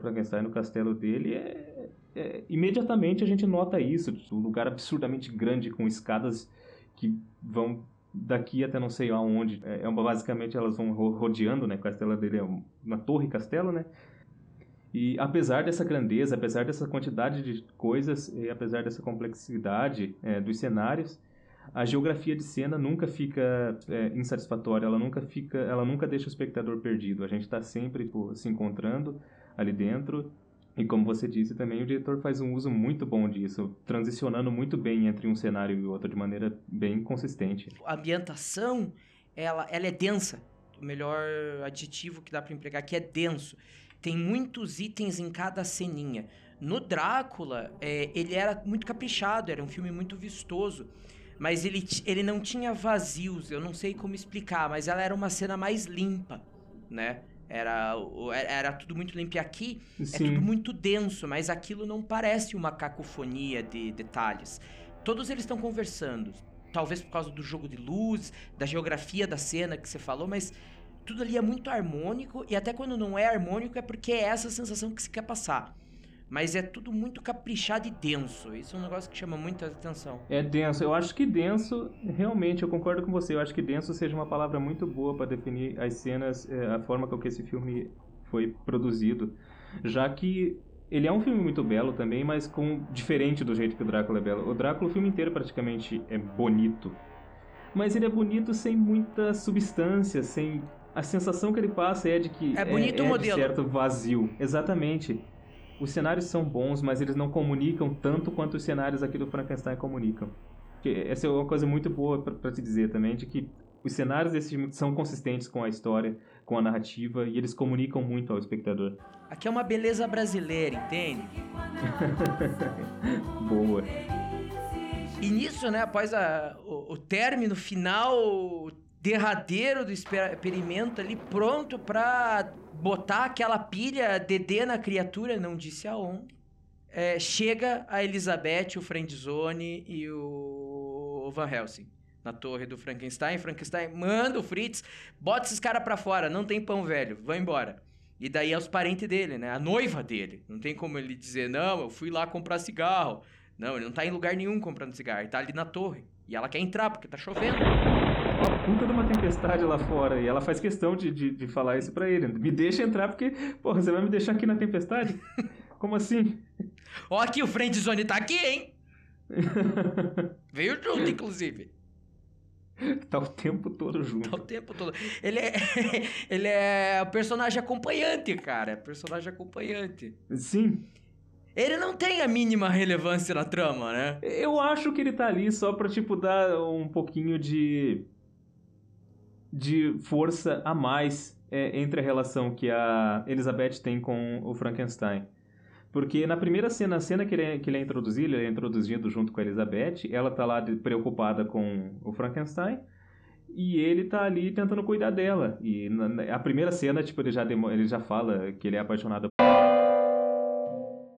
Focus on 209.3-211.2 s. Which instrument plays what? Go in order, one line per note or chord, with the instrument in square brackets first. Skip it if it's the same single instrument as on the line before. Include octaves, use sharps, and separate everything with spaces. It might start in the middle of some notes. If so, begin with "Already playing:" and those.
[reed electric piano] B3 B4 C5 D5 F5 G5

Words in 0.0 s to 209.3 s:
Frankenstein no castelo dele é, é, imediatamente a gente nota isso, um lugar absurdamente grande com escadas que vão daqui até não sei aonde. É, é basicamente elas vão rodeando, né? Castelo dele é uma torre castelo, né? E apesar dessa grandeza, apesar dessa quantidade de coisas e apesar dessa complexidade é, dos cenários, a geografia de cena nunca fica é, insatisfatória, ela nunca fica, ela nunca deixa o espectador perdido. A gente está sempre pô, se encontrando ali dentro e como você disse também, o diretor faz um uso muito bom disso, transicionando muito bem entre um cenário e outro de maneira bem consistente. A ambientação, ela, ela é densa. O melhor adjetivo que dá para empregar aqui é denso. Tem muitos itens em cada ceninha. No Drácula, é, ele era muito caprichado, era um filme muito vistoso. Mas ele, ele não tinha vazios, eu não sei como explicar, mas ela era uma cena mais limpa, né? Era, era tudo muito limpo. E aqui é Sim. é tudo muito denso, mas aquilo não parece uma cacofonia de detalhes. Todos eles estão conversando. Talvez por causa do jogo de luz, da geografia da cena que você falou, mas tudo ali é muito harmônico. E até quando não é harmônico, é porque é essa sensação que se quer passar. Mas é tudo muito caprichado e denso. Isso é um negócio que chama muita atenção. É denso. Eu acho que denso, realmente, eu concordo com você. Eu acho que denso seja uma palavra muito boa para definir as cenas, é, a forma com que esse filme foi produzido. Já que ele é um filme muito belo também, mas com diferente do jeito que o Drácula é belo. O Drácula, o filme inteiro praticamente é bonito. Mas ele é bonito sem muita substância, sem a sensação que ele passa é de que é bonito é, o modelo. de certo vazio. Exatamente. Os cenários são bons, mas eles não comunicam tanto quanto os cenários aqui do Frankenstein comunicam. Essa é uma coisa muito boa para te dizer também, de que os cenários desse filme são consistentes com a história, com a narrativa, e eles comunicam muito ao espectador. Aqui é uma beleza brasileira, entende? boa. E nisso, né, após a, o, o término final derradeiro do experimento ali, pronto para botar aquela pilha Dedê na criatura, não disse aonde. É, chega a Elizabeth, o Friendzone e o Van Helsing na torre do Frankenstein. Frankenstein manda o Fritz, bota esses caras pra fora, não tem pão velho, vai embora. E daí é os parentes dele, né? A noiva dele. Não tem como ele dizer, não, eu fui lá comprar cigarro. Não, ele não tá em lugar nenhum comprando cigarro, ele tá ali na torre. E ela quer entrar porque tá chovendo uma puta de uma tempestade lá fora. E ela faz questão de, de, de falar isso pra ele. Me deixa entrar porque, porra, você vai me deixar aqui na tempestade? Como assim? Ó, aqui o Friendzone tá aqui, hein? Veio junto, inclusive. Tá o tempo todo junto. Tá o tempo todo. Ele é, ele é o personagem acompanhante, cara. Personagem acompanhante. Sim. Ele não tem a mínima relevância na trama, né? Eu acho que ele tá ali só pra, tipo, dar um pouquinho de de força a mais é, entre a relação que a Elizabeth tem com o Frankenstein. Porque na primeira cena, a cena que ele, é, que ele é introduzido, ele é introduzido junto com a Elizabeth, ela tá lá de, preocupada com o Frankenstein, e ele tá ali tentando cuidar dela. E na, a primeira cena, tipo, ele já, ele já fala que ele é apaixonado